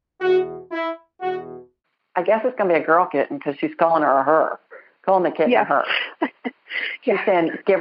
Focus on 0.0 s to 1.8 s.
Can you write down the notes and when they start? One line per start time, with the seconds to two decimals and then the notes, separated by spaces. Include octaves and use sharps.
0.21 E2 B2 F#4
0.72 E4
1.21 E2 B2 F#4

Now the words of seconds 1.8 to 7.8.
I guess it's going to be a girl kitten because she's calling her a her, calling the kitten yeah. her. She's yeah. saying, give